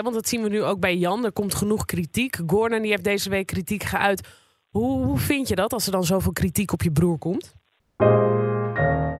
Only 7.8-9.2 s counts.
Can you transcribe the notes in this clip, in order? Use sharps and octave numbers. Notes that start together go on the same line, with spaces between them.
A#2 G#3 G4 C5 D#5
D#1 C#5 F5 A#6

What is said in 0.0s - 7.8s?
want dat zien we nu ook bij Jan. Er komt genoeg kritiek. Gordon die heeft deze week kritiek geuit. Hoe, hoe vind je dat als er dan zoveel kritiek op je broer komt?